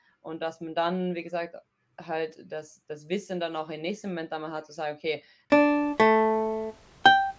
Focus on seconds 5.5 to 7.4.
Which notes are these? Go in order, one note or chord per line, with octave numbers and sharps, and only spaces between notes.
D4
A3
G5